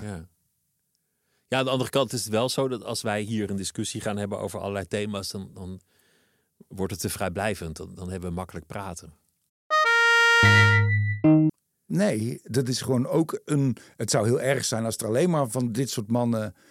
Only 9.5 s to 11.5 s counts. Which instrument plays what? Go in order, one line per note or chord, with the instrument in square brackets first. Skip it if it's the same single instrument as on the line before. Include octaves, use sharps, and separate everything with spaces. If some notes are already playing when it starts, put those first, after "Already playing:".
[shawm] D#5
A#4
[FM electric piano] G#2 B6
D#3 D#4